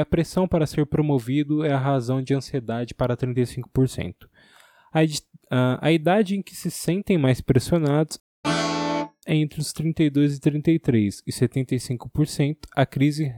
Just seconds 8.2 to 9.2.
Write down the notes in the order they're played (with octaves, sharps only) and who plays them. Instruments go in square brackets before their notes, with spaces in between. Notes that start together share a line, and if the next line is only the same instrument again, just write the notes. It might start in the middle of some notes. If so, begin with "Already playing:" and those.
[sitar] E2 A3 D4